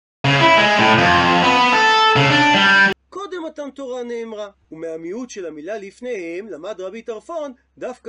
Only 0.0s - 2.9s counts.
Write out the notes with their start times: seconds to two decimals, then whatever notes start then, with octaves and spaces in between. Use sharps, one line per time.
0.25 C#3
0.40 E4
0.57 G#3
0.79 A2
0.98 F2
1.43 B3
1.72 A4
2.16 C#3
2.30 D4
2.55 G3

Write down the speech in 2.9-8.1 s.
קודם מתן תורה נאמרה. ומהמיעוט של המילה לפניהם למד רבי טרפון דווקא